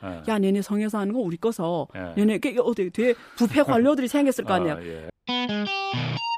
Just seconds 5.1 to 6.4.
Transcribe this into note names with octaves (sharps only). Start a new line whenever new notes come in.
B3
G#3
G4
B2 D#3
A#5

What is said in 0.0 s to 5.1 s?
예. 야, 얘네 성에서 하는 거 우리 거서. 예. 얘네, 그, 어디, 뒤에 부패 관료들이 생겼을 거 아니에요. 아, 예.